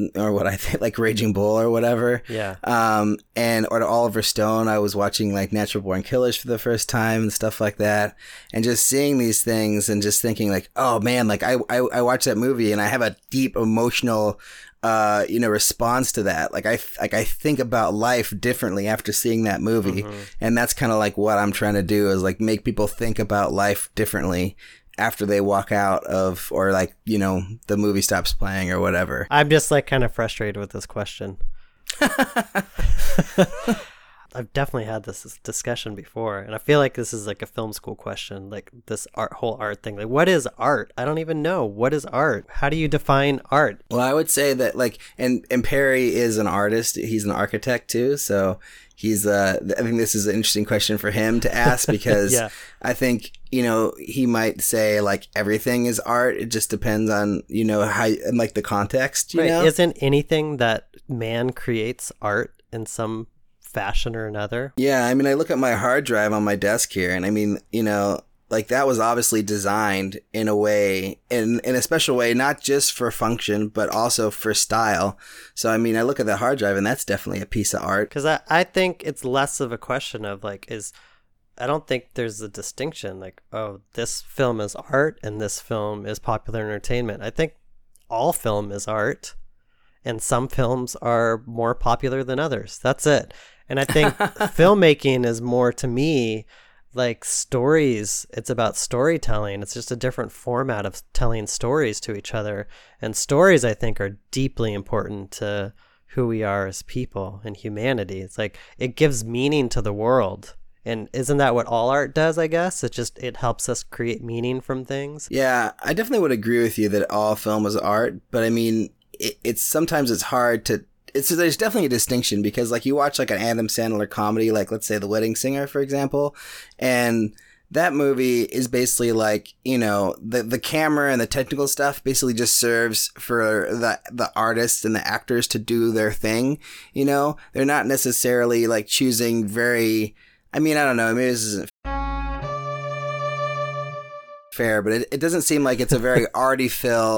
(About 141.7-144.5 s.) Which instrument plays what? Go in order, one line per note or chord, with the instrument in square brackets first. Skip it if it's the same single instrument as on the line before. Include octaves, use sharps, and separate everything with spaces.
[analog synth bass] G#1 [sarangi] C#4
[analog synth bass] C#3 [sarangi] D5